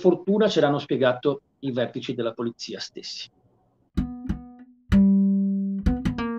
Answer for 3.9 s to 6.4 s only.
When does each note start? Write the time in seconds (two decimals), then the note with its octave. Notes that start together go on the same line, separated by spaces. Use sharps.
3.97 B3
4.29 B3
4.92 G3
5.86 B3
6.05 B3
6.18 A#3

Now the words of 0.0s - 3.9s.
fortuna ce l'hanno spiegato i vertici della polizia stessi